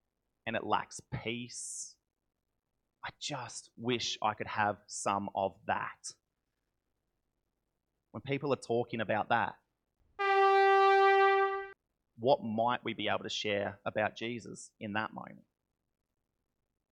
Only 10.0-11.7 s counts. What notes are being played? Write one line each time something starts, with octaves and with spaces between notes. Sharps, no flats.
G4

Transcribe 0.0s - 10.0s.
and it lacks peace. I just wish I could have some of that. When people are talking about that,